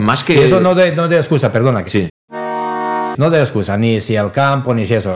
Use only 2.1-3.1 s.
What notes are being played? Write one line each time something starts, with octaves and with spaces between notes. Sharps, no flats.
D#3 A#3 D#4 F#4